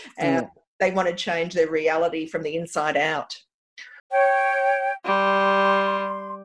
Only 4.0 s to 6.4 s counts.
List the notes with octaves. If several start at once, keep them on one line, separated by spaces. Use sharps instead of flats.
C#5 G5
G3 C6